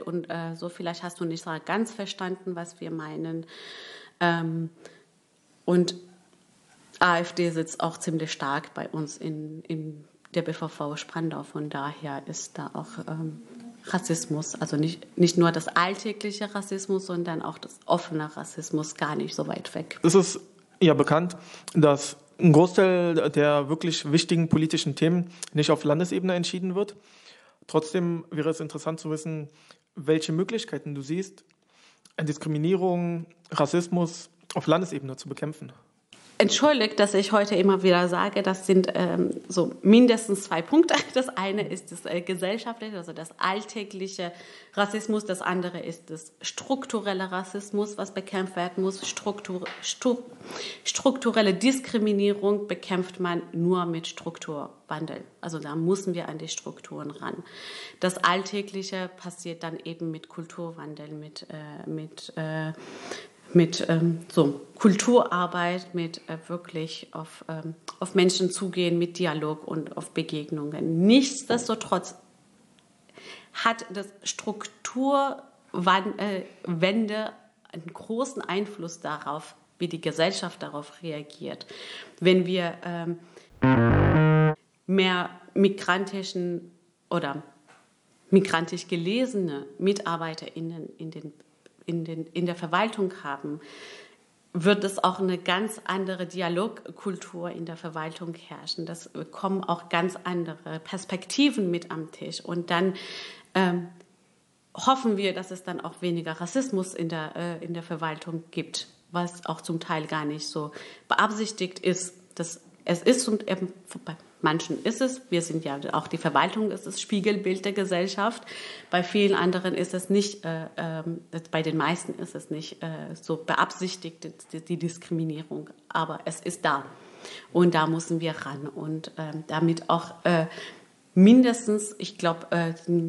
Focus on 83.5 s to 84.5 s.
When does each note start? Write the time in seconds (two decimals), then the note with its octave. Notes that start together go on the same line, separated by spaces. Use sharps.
83.63 C3
83.76 A#2
83.90 G1
84.14 D#3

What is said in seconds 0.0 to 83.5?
Und äh, so vielleicht hast du nicht so ganz verstanden, was wir meinen. Ähm, und AfD sitzt auch ziemlich stark bei uns in, in der BVV Spandau. Von daher ist da auch ähm, Rassismus, also nicht, nicht nur das alltägliche Rassismus, sondern auch das offene Rassismus gar nicht so weit weg. Es ist ja bekannt, dass ein Großteil der wirklich wichtigen politischen Themen nicht auf Landesebene entschieden wird. Trotzdem wäre es interessant zu wissen, welche Möglichkeiten du siehst, Diskriminierung, Rassismus auf Landesebene zu bekämpfen entschuldigt, dass ich heute immer wieder sage, das sind ähm, so mindestens zwei Punkte. Das eine ist das äh, gesellschaftliche, also das alltägliche Rassismus. Das andere ist das strukturelle Rassismus, was bekämpft werden muss. Struktur, stu, strukturelle Diskriminierung bekämpft man nur mit Strukturwandel. Also da müssen wir an die Strukturen ran. Das Alltägliche passiert dann eben mit Kulturwandel, mit, äh, mit äh, mit ähm, so Kulturarbeit, mit äh, wirklich auf, ähm, auf Menschen zugehen, mit Dialog und auf Begegnungen. Nichtsdestotrotz hat das Strukturwende äh, einen großen Einfluss darauf, wie die Gesellschaft darauf reagiert. Wenn wir ähm,